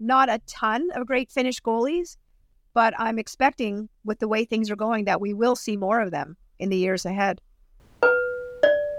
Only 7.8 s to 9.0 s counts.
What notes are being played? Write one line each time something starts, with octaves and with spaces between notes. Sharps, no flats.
B4
D5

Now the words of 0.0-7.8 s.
Not a ton of great Finnish goalies, but I'm expecting, with the way things are going, that we will see more of them in the years ahead.